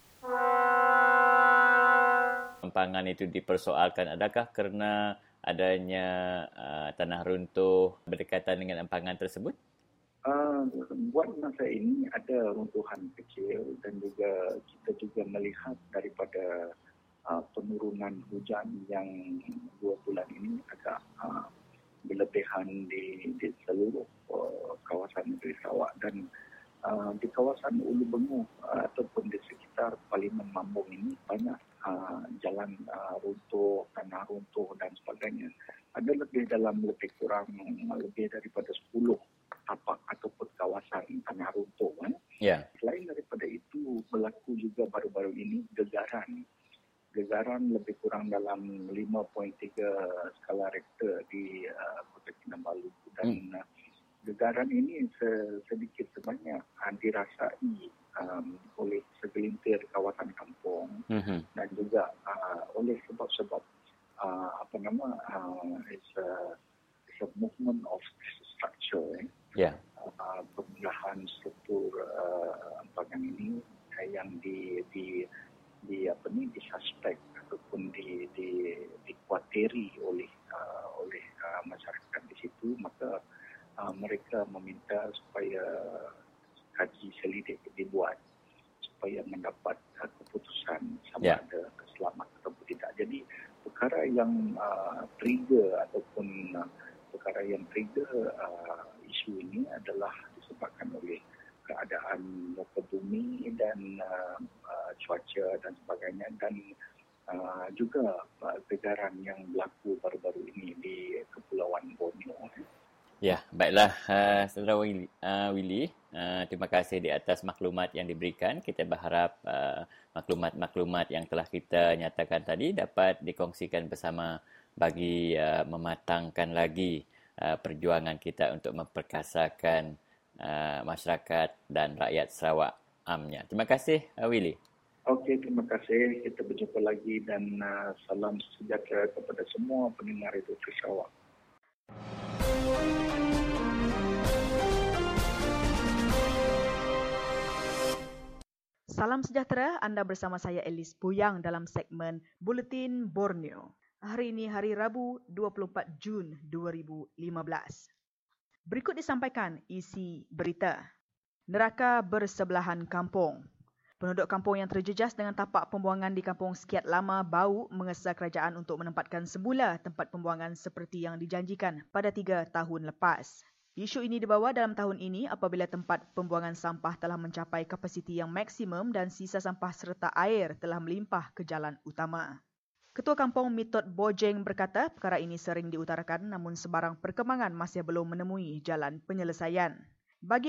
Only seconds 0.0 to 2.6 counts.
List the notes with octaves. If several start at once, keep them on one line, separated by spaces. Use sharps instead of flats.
B3 C4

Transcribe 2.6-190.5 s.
empangan itu dipersoalkan? Adakah kerana adanya uh, tanah runtuh berdekatan dengan empangan tersebut? Uh, buat masa ini ada runtuhan kecil dan juga kita juga melihat daripada uh, penurunan hujan yang dua bulan ini agak uh, berlebihan di, di seluruh uh, kawasan negeri Sarawak dan uh, di kawasan Ulu Bengu uh, ataupun di sekitar Parlimen Mambung ini banyak uh, jalan uh, runtuh, tanah runtuh dan sebagainya. Ada lebih dalam lebih kurang lebih daripada 10 tapak ataupun kawasan tanah runtuh. Kan? Yeah. Selain daripada itu, berlaku juga baru-baru ini gegaran. Gegaran lebih kurang dalam 5.3 skala Richter di uh, Kota Kinabalu dan hmm. uh, gegaran ini sedikit sebanyak uh, dirasai um, oleh segelintir kawasan kampung mm-hmm. dan juga uh, oleh sebab-sebab uh, apa nama uh, is a, is a movement of structure eh? yeah. uh, pemulahan struktur uh, empangan ini uh, yang di di di apa ni disuspek ataupun di di dikuatiri oleh uh, oleh uh, masyarakat di situ maka uh, mereka meminta supaya kaji selidik dibuat supaya mendapat uh, keputusan sama yeah. ada keselamatan atau tidak. Jadi perkara yang uh, trigger ataupun uh, perkara yang trigger uh, isu ini adalah disebabkan oleh keadaan muka bumi dan uh, uh, cuaca dan sebagainya dan uh, juga uh, gegaran yang berlaku baru-baru ini di Kepulauan Borneo. Ya, baiklah uh, Saudara Willy. Uh, Willy. Uh, terima kasih di atas maklumat yang diberikan. Kita berharap uh, maklumat-maklumat yang telah kita nyatakan tadi dapat dikongsikan bersama bagi uh, mematangkan lagi uh, perjuangan kita untuk memperkasakan uh, masyarakat dan rakyat Sarawak amnya. Terima kasih uh, Willy. Okey, terima kasih. Kita berjumpa lagi dan uh, salam sejahtera kepada semua pendengar itu Sarawak. Salam sejahtera, anda bersama saya Elis Puyang dalam segmen Buletin Borneo. Hari ini hari Rabu 24 Jun 2015. Berikut disampaikan isi berita. Neraka bersebelahan kampung. Penduduk kampung yang terjejas dengan tapak pembuangan di kampung sekiat lama bau mengesah kerajaan untuk menempatkan semula tempat pembuangan seperti yang dijanjikan pada tiga tahun lepas. Isu ini dibawa dalam tahun ini apabila tempat pembuangan sampah telah mencapai kapasiti yang maksimum dan sisa sampah serta air telah melimpah ke jalan utama. Ketua Kampung Mitot Bojeng berkata perkara ini sering diutarakan namun sebarang perkembangan masih belum menemui jalan penyelesaian. Bagi